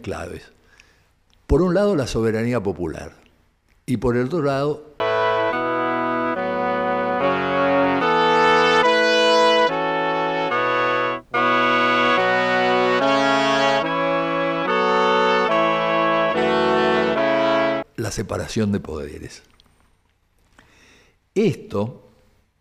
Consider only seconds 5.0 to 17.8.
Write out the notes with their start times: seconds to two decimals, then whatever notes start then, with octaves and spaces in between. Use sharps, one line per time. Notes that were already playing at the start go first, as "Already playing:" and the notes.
Already playing: A2 A3 E4 B4
5.52 B2 B3 E4
6.34 A2 F#3 B3
7.18 F#2 C#3 F#3 C#4
8.01 E3 B3 A4
8.84 A3 E4 B4
9.67 E3 C#4 F#4 A4
10.50 B2 B3 E4 A4 C#5
11.33 B2 B3 E4 C#5
12.16 B2 F#3 B3 F#4
13.00 C#3 A3 C#4
13.82 E3 C#4 E4 C#5
14.65 F#3 B3 A4 C#5
15.49 E3 A3 E4 C#5
16.32 F#2 E3 A3 F#4
17.15 C#3 A3 C#4 E4